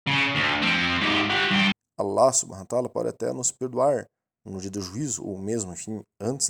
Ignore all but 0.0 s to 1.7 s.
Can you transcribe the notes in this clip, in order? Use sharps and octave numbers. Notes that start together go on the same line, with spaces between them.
C#3
D2
F3 C4
G#2 G4
G4 F#5
G2 G5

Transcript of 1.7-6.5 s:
Allah subhanahu wa ta'ala pode até nos perdoar no dia do juízo, ou mesmo, enfim, antes